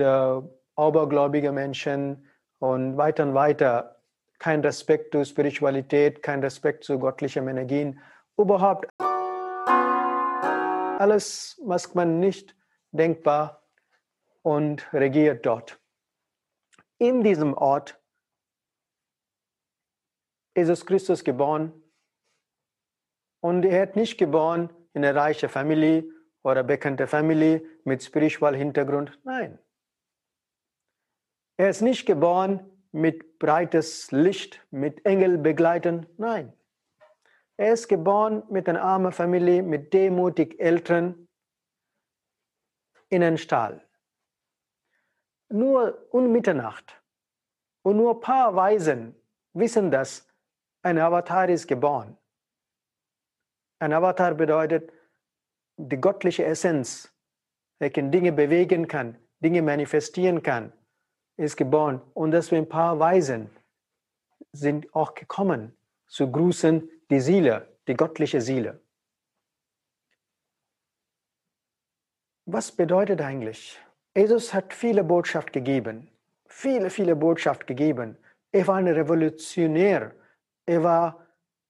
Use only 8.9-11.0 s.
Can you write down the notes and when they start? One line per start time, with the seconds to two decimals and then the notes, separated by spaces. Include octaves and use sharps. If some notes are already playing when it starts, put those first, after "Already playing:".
9.00 F#4 A#4 D5 D6
9.67 B3 C#4 F4 B4
10.42 F#3 C#4 D#4 A#4